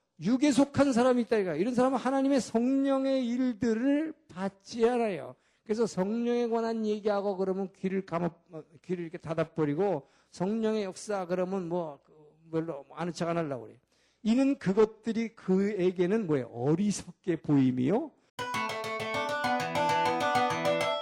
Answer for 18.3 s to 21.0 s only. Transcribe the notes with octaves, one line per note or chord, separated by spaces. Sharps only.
B4
A3
A3
A3
A3
D4
D4
B3
E3
D4
E3
B3
D4
B3
E3
D4
E5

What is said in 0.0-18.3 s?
육에 속한 사람이 있다 이가. 이런 사람은 하나님의 성령의 일들을 받지 않아요. 그래서 성령에 관한 얘기하고 그러면 귀를 감아 귀를 이렇게 닫아버리고 성령의 역사 그러면 뭐 별로 아는 척 안 하려고 그래요. 이는 그것들이 그에게는 뭐예요? 어리석게 보임이요.